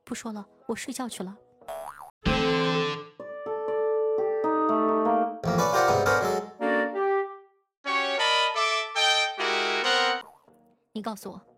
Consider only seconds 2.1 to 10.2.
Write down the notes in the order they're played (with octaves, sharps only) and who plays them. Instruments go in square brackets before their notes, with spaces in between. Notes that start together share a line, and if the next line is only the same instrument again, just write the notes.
[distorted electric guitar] D3 [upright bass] E3 [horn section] C4 [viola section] A4
[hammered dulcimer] D5
A4
D5
G4
D#4
A3
D#4
A#3
[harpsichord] A1 F2 A#3
C#4 B4 D5
F4 G4 A#4 C5 D5 F#5
G#2 C3 G3 B3 D#4
B3 C#4 D4 A4 A#4 C5
F#3 G#3 A4
[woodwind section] A#3 C#4 D4 F#4 A4 D5
G4
[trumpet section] C#4 F#4 G4 C#5
A#4 D5 D#5 A5 B5
A4 E5 D6
A4 D#5 G5
G#3 E4 F#4 G4 A#4
B3 C4 A#4 C5 F#5